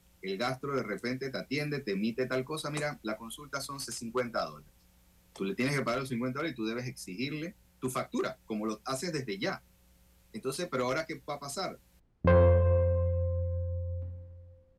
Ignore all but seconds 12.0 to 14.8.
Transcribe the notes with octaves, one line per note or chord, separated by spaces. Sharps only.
F2 C5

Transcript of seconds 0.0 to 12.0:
el gastro de repente te atiende, te emite tal cosa, mira, la consulta son 50 dólares. Tú le tienes que pagar los 50 dólares y tú debes exigirle tu factura, como lo haces desde ya. Entonces, pero ahora, ¿qué va a pasar?